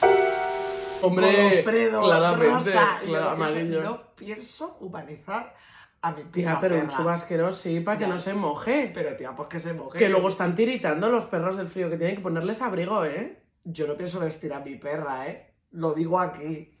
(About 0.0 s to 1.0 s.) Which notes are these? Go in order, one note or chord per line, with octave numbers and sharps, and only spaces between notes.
F#4 G4 A#4 E5 F#5